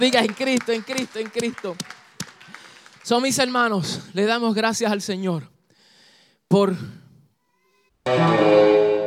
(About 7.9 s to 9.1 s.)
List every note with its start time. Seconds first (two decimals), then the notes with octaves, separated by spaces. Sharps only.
8.06 B2
8.17 E3
8.27 A2
8.38 G#2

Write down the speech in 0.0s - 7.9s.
diga en Cristo, en Cristo, en Cristo. Son mis hermanos, le damos gracias al Señor por